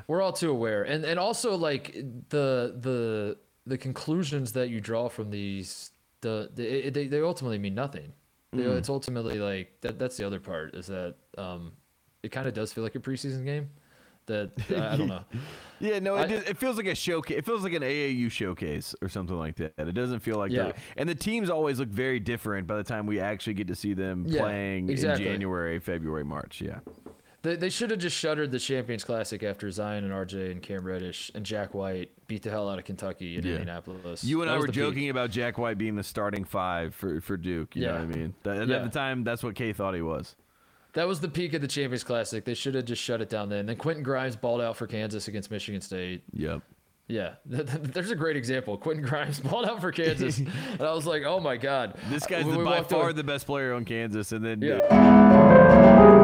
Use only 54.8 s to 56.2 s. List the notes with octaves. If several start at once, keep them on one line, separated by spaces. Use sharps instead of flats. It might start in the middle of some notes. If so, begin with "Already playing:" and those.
Already playing: D5
G#2 E3 G#3 B3 E4
G2 D3 F3 C#5
C5
C#3 E3 G3 A#3 C#5
G4
G#4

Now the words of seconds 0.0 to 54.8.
we're all too aware. And and also like the the the conclusions that you draw from these the, the they, they ultimately mean nothing. You know, it's ultimately like that that's the other part is that um it kind of does feel like a preseason game that I, I don't know Yeah, no, it, I- just- it feels like a showcase. It feels like an AAU showcase or something like that. It doesn't feel like Yeah. and the teams always look very different by the time we actually get to see them Yeah, playing exactly. in January, February, March. Yeah, they, they should have just shuttered the champions classic after zion and rj and cam reddish and jack white beat the hell out of kentucky in Yeah. indianapolis you and That I were the peak. joking about Jack White being the starting five for for Duke. You know Yeah. what I mean? That, Yeah. At the time, that's what Kay thought he was. That was the peak of the Champions Classic. They should have just shut it down then. Then Quentin Grimes balled out for Kansas against Michigan State. Yep. Yeah, there's a great example. Quentin Grimes balled out for Kansas, and I was like, "Oh my god, This guy's we by far away- the best player on Kansas, and then Yeah.